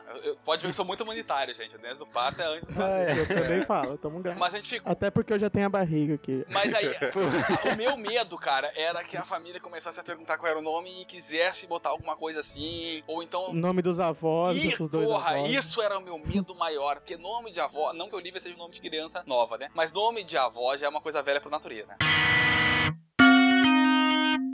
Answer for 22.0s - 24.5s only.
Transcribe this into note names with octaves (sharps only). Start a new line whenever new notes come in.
D#3 B3
C4 F#4 F#5
D#4